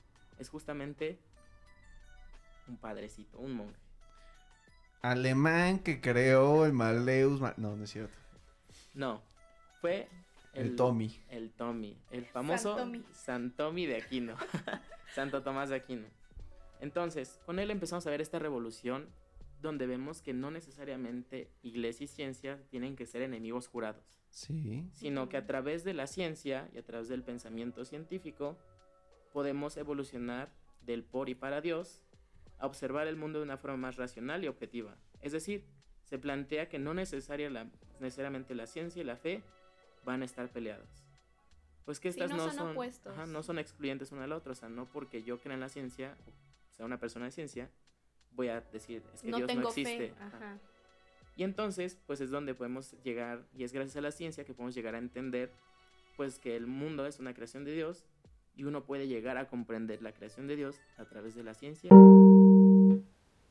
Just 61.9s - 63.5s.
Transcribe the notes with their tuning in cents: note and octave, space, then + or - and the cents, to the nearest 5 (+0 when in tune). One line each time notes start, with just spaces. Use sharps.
G3 -25 A#4 +0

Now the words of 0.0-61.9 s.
es justamente un padrecito, un monje. Alemán que creó el Maleus. No, no es cierto. No, fue el, Tommy. El Tommy, el famoso San Tommy, de Aquino, Santo Tomás de Aquino. Entonces, con él empezamos a ver esta revolución donde vemos que no necesariamente iglesia y ciencia tienen que ser enemigos jurados. Sí. Sino que a través de la ciencia y a través del pensamiento científico podemos evolucionar del por y para Dios a observar el mundo de una forma más racional y objetiva. Es decir, se plantea que no necesariamente la ciencia y la fe van a estar peleadas. Pues que estas no, son, no son excluyentes una a la otra. O sea, no porque yo crea en la ciencia, o sea, una persona de ciencia, voy a decir, es que Dios no existe. Y entonces, pues es donde podemos llegar, y es gracias a la ciencia que podemos llegar a entender, pues que el mundo es una creación de Dios y uno puede llegar a comprender la creación de Dios a través de la ciencia